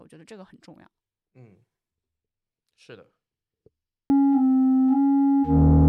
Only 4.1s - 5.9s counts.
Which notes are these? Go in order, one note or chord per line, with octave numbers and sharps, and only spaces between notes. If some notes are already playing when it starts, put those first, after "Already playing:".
Already playing: C#4
C4
C#4
D#2 D#3 C#4